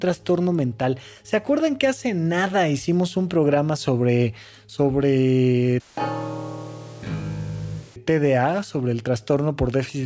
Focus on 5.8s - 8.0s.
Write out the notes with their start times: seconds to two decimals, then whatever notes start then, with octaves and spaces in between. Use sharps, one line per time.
5.97 A#1 D#3 C#4 D#4 A4 F#5
7.02 G#1 E2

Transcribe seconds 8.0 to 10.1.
TDA, sobre el trastorno por déficit